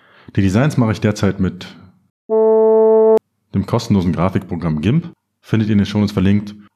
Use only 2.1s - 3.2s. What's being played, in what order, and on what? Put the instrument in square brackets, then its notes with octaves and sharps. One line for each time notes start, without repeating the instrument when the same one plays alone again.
[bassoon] A3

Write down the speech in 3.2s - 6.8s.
dem kostenlosen Grafikprogramm GIMP. Findet ihr in den Shownotes verlinkt.